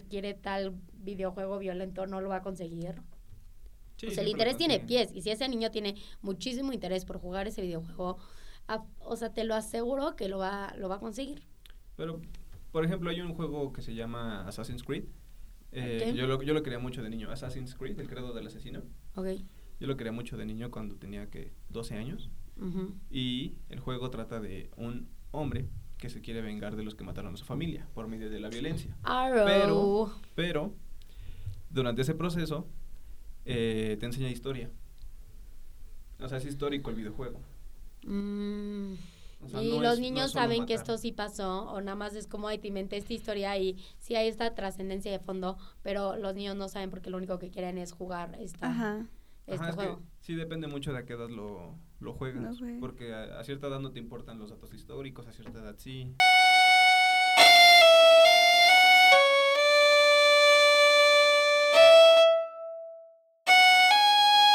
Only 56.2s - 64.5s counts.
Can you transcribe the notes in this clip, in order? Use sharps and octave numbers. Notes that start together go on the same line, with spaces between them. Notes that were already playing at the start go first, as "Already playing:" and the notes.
Already playing: F#5
F5
E5
F5
F#5
C#5
D5
E5
F#5
G#5